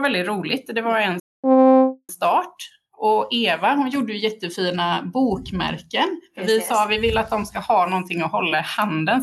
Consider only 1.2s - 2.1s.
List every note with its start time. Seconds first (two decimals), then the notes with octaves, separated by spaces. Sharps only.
1.45 C4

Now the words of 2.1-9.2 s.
start. Och Eva hon gjorde ju jättefina bokmärken. Precis. Vi sa att vi vill att de ska ha någonting att hålla i handen